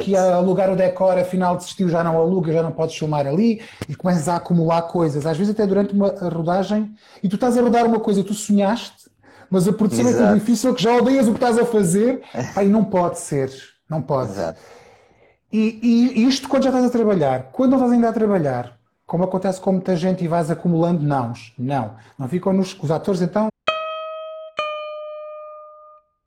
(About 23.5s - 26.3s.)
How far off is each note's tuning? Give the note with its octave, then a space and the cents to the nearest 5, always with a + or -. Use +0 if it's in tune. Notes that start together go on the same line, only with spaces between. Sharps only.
D#5 +35
D#5 -40